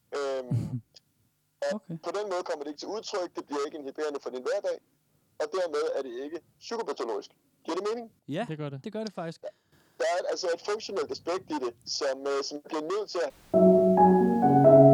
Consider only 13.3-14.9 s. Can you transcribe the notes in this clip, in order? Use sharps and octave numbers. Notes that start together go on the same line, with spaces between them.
F#3 E5
F#3
F#3 G#5
A#3
C#3 F#5
C#3 E5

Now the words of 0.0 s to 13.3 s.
Øhm, og okay. på den måde kommer det ikke til udtryk, det bliver ikke inhiberende for din hverdag, og dermed er det ikke psykopatologisk. Giver det mening? Ja, det gør det. Det gør det faktisk. Der er altså et funktionelt aspekt i det, som, øh, som bliver nødt til at